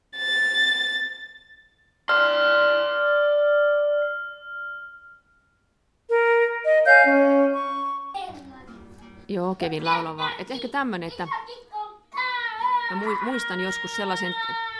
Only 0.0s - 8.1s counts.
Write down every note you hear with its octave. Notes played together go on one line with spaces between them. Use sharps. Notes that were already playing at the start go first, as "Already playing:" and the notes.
A6
D5 C6 F6
A#4
D#5
C#5 F5 G#5 G6
C#4
C#6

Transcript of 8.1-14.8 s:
Joo, Kevin laulava. Että ehkä tämmöinen, että mä muistan joskus sellaisen